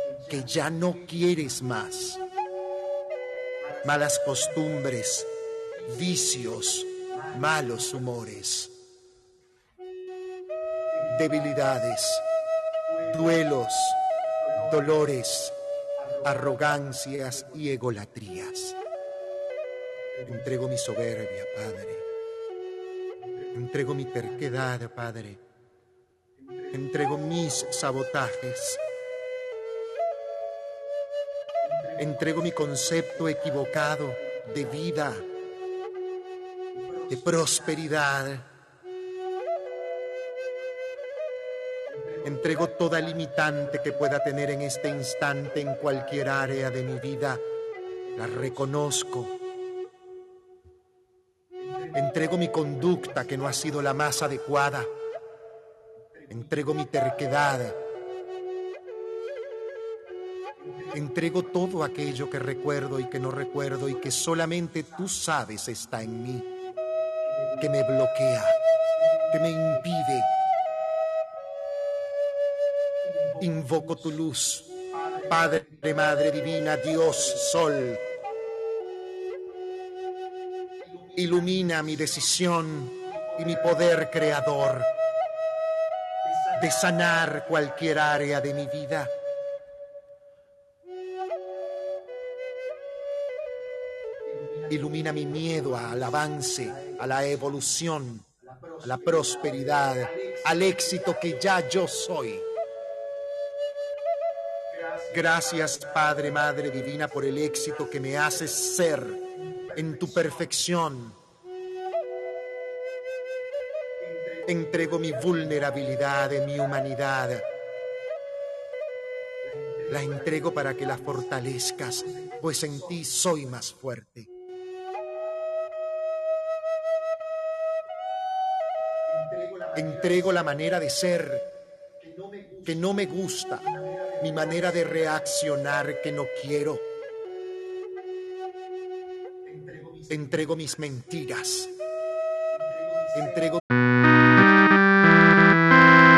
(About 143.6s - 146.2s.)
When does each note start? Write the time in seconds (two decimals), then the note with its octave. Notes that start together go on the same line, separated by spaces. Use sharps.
143.70 B2
144.04 D#4
144.38 G3
144.71 G3
145.04 E3
145.37 E3
145.71 C4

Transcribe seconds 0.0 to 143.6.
que ya no quieres más. Malas costumbres, vicios, malos humores, debilidades, duelos, dolores, arrogancias y egolatrías. Entrego mi soberbia, Padre. Entrego mi terquedad, Padre. Entrego mis sabotajes. Entrego mi concepto equivocado de vida, de prosperidad. Entrego toda limitante que pueda tener en este instante en cualquier área de mi vida. La reconozco. Entrego mi conducta que no ha sido la más adecuada. Entrego mi terquedad. Entrego todo aquello que recuerdo y que no recuerdo y que solamente tú sabes está en mí, que me bloquea, que me impide. Invoco tu luz, Padre, Madre Divina, Dios, Sol. Ilumina mi decisión y mi poder creador de sanar cualquier área de mi vida Ilumina mi miedo al avance, a la evolución, a la prosperidad, al éxito que ya yo soy. Gracias Padre, Madre Divina, por el éxito que me haces ser en tu perfección. Entrego mi vulnerabilidad, mi humanidad. La entrego para que la fortalezcas, pues en ti soy más fuerte. Entrego la manera de ser que no me gusta, mi manera de reaccionar que no quiero. Entrego mis mentiras, entrego